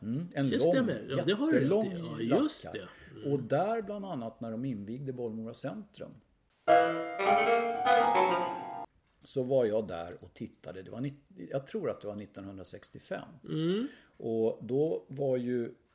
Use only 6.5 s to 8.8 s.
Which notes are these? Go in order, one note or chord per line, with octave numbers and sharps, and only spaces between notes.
E3 D#5 F5
G3
G#3 F5 G5
A3
A#3
F#5
B3 F5 G5
A#3
G#5 A#5
F#3 A5 B5
F3